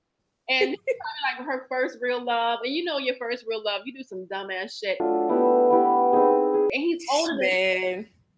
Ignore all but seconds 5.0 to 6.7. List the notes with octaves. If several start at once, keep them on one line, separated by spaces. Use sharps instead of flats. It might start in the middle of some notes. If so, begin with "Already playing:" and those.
Already playing: F#3 A3 D4 F4
B3 E4 G4
B3 E4 G4
C4 D#4 G#4
G#4